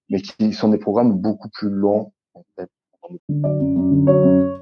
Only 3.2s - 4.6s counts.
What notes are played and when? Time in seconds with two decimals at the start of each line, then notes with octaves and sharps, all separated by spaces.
3.29 D3
3.44 F#3 D5
3.60 F#2
3.76 F#2
3.91 D3
4.07 F#3 C#5
4.23 F#2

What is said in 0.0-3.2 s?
mais qui sont des programmes beaucoup plus longs en fait pour